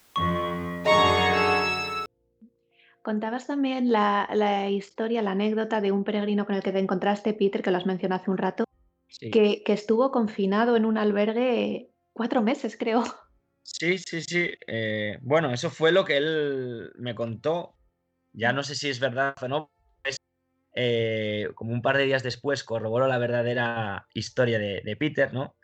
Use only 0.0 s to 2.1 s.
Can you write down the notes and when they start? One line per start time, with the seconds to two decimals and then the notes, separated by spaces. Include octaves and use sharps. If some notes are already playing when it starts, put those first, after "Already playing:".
0.16 F2 C#6
0.86 F#2 D3 F#4 G#4 D#5 A#5 C#6
1.33 E6